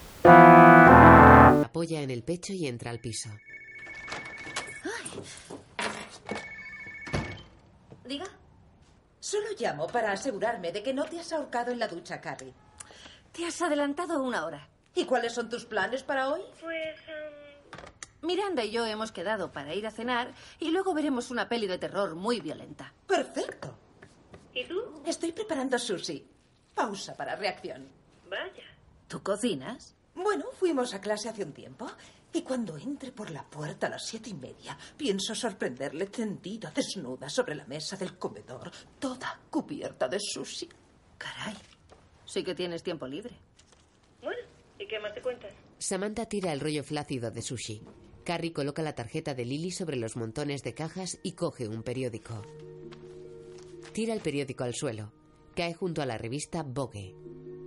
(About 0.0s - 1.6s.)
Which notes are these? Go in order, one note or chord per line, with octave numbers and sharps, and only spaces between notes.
E3 F3 B3 E4 F4
E2 B2 F3 A3 C4 F4
E3 E4
D3 D4